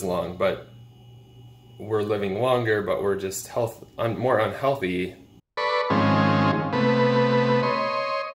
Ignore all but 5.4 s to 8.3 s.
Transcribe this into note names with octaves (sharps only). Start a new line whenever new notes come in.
A4 B4 D5 B5 C#6
G#2 D#3 F3 G#3 C4 C#4
C3 A3 B3 B4
C#5 D#5 C6